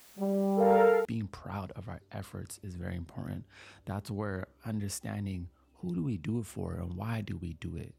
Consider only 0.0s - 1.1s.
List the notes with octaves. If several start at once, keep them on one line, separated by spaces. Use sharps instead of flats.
G3
A4 A#4 F5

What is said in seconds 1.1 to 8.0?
Being proud of our efforts is very important. That's where understanding who do we do it for and why do we do it?